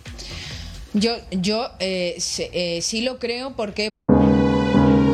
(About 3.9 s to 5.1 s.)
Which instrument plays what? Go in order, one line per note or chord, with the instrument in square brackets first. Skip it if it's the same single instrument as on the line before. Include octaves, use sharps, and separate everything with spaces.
[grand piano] D#2 C#3 G#3 B3 [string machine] B4
[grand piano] D#2 C#3 G#3 [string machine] A#4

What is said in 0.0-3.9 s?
Yo, yo eh, se- eh, sí lo creo, ¿por qué?